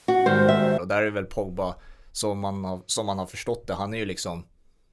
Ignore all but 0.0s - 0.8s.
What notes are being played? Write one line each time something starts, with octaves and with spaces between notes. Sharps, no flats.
F#4
G#2 D#3 G3 C5
E5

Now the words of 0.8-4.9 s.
Och där är väl Pogba, som man har, som man har förstått det, han är ju liksom